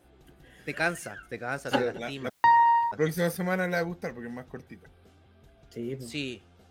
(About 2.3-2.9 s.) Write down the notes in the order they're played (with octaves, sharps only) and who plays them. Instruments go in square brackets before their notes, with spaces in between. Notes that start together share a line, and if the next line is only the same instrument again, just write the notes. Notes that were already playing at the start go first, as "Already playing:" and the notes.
[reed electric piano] A#5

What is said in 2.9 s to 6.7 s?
la próxima semana le va a gustar porque es más cortita. Sí, pues. Sí,